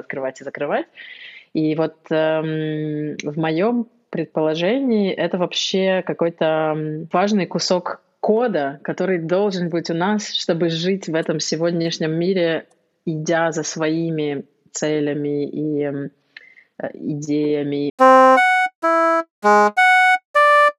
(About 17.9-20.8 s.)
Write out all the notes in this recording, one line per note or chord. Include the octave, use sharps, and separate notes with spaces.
C4
F#5
E4
G#3
F#5
D5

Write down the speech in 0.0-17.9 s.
открывать и закрывать. И вот эм, в моем предположении это вообще какой-то важный кусок кода, который должен быть у нас, чтобы жить в этом сегодняшнем мире, идя за своими целями и эм, идеями